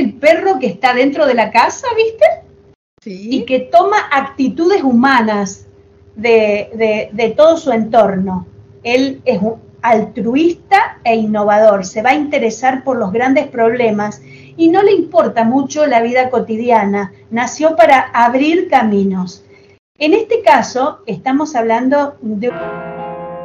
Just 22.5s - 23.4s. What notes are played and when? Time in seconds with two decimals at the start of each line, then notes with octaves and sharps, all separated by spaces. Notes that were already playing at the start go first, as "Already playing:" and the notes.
Already playing: E2 C#3 F3 A#3 E4 A#4
22.60 G#4 C5
22.98 F5 G#5